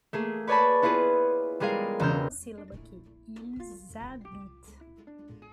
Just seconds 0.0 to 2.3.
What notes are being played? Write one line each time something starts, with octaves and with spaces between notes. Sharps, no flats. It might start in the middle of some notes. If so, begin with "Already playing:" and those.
A3 A#3 G#4
B4 C#5 D5 G#5 A5 B5
B3 E4 F4 G#4 B4
G3 G#3 G#4 A#4 F5
E1 C#3 A#5 E6 F6 G6